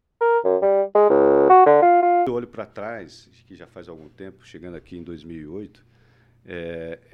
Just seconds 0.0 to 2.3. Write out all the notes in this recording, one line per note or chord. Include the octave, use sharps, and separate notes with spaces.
A#4
F#2
G3
G#3
C#2
F#4
D3
F4
F4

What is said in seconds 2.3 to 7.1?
eu olho para trás, que já faz algum tempo, chegando aqui em 2008, é,